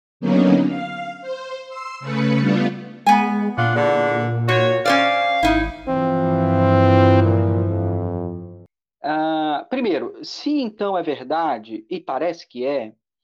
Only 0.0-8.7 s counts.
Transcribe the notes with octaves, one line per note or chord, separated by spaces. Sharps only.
D3 F#3 A#3 B3 C#4 D#4
F5
C5
C6 E6
C#3 A3 B4 C#7
G3 A3 B3 D4 F4
G#3 B3 G#5
A#2 D4 F4 F#5
E2 D3
G#2 F#4 C#5
C#4 C5 D5 F5
G#1 D#4 E4
G2 E3 F3 C4
A#2
F2